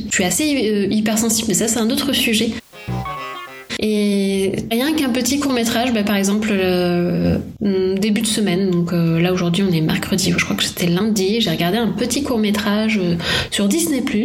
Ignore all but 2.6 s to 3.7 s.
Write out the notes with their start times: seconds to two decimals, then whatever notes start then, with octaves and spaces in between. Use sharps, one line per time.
2.73 F3 G#3
2.88 B1 A2 G#3 A#3
3.05 D3 F#3 C#6
3.17 C3 D#5
3.34 F4
3.47 C3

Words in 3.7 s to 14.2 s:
Et rien qu'un petit court métrage, bah, par exemple euh, début de semaine, donc euh, là aujourd'hui on est mercredi, je crois que c'était lundi, j'ai regardé un petit court métrage sur Disney+,